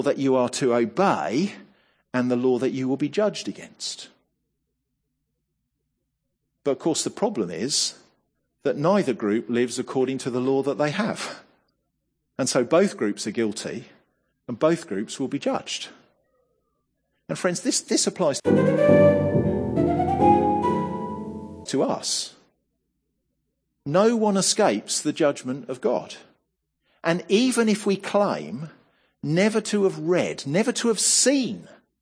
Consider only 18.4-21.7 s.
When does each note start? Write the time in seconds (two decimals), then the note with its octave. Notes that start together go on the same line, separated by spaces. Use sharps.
18.45 G#2 D#3 G3 B3 B4
18.56 C5
18.66 C#5
18.77 D5
18.88 G#1 G2 D3 G3 B3
19.32 E2 B2 G#3
19.75 F1 F2 D3 E5
19.87 F5
19.97 F#5
20.08 G5
20.19 G#2 F3 G#3 C4 D#4 G#5
20.63 D#3 F#3 A3 B5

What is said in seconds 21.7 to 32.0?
to us. No one escapes the judgment of God. And even if we claim never to have read, never to have seen,